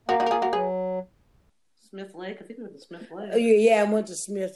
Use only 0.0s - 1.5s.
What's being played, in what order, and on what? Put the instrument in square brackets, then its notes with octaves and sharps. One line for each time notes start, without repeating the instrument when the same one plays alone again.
[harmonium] A#3 [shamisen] F#4 A#4
[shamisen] D#4 F#4
A#4
F4 G#4
F#4 A#4
[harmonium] F#3 [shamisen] G#4 B4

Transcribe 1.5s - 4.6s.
Smith Lake. I think we went to Smith Lake. oh, yeah, yeah, I went to Smith.